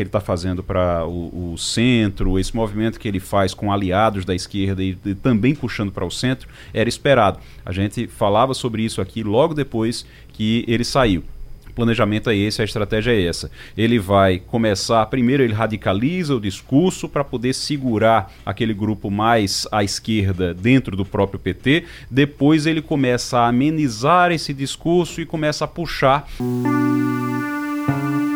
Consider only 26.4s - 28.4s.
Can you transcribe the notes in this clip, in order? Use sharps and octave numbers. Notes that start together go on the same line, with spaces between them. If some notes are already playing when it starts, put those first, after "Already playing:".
Already playing: B2
D4
C#3